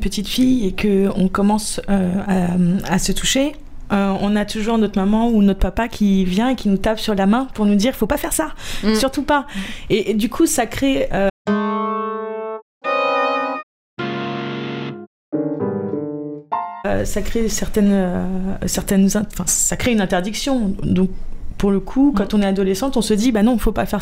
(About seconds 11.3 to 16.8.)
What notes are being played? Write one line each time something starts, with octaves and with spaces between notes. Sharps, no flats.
G#3 A3
C4 C#4 B4 D#5
G#2 C#3 A#3 F4
D3 D#3 C#4 D4
G#2 B2 D#3 G3 B3
D3 D#3
F5 A5 A#5 C6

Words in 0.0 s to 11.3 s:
petite fille et que on commence euh, à, à se toucher, euh, on a toujours notre maman ou notre papa qui vient et qui nous tape sur la main pour nous dire faut pas faire ça, Mm. surtout pas. Et, et du coup, ça crée,